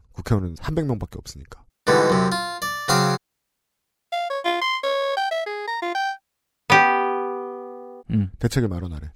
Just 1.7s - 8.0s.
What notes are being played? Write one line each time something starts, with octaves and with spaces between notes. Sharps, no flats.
G#2 B2 D3 E3 G3
F#2 C3
F4
D5
C#3 F#3 C4 F5 D6
F5
C#5
F4
C6
C#5
G5
E5
G#4
A#5
F4
G5
B3 G4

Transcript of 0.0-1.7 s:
국회의원은 300명밖에 없으니까.